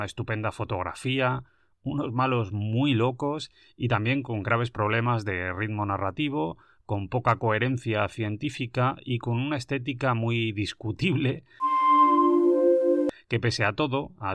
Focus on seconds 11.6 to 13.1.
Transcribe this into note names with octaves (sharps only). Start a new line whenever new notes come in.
D4 C6
F4
C5
D4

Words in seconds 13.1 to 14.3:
que pese a todo, a